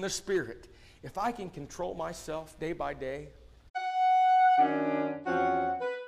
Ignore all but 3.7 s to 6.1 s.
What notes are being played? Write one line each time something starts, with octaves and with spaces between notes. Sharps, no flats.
F#5
F#2 D#3 C#4 D4
E2 F3 C4 C#4 F#4 F#5
B4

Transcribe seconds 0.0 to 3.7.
the Spirit. If I can control myself day by day,